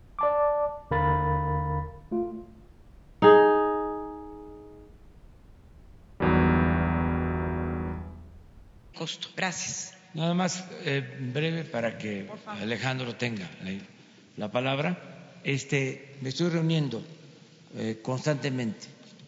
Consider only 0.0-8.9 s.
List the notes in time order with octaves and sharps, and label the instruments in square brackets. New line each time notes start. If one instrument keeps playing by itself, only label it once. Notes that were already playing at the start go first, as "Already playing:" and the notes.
[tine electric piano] D5 A5 D6
D#2 D3 A#4 F5 B5 A6
A3 F4
[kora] D#4 G#4
[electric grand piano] G1 E2 D#3 F#3 G3